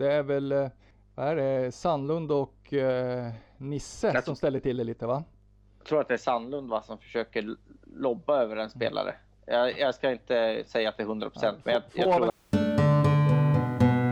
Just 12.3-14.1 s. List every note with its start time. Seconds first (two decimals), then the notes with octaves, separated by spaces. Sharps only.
12.53 A3 D4
12.78 D3
13.04 D3
13.29 B2
13.54 B2
13.80 B2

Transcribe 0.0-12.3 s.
Det är väl, eh, vad är det, Sandlund och eh, Nisse jag som ställer till det lite va? Jag tror att det är Sandlund va, som försöker lobba över en spelare. Jag, jag, ska inte säga att det är 100 procent, ja, men jag, jag tror